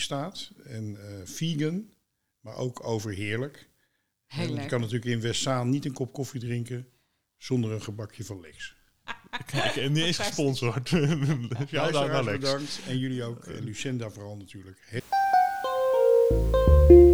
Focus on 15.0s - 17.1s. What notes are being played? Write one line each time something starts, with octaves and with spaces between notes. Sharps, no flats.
G5
F#5
C5
A#4
A1
C5
D2
F4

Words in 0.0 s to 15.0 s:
staat. En eh, vegan, maar ook overheerlijk. Heel je kan natuurlijk in Westzaan niet een kop koffie drinken zonder een gebakje van Lex. Kijk, en niet eens gesponsord. Luisteraars Lex. bedankt. En jullie ook. En Lucinda vooral natuurlijk. Heel,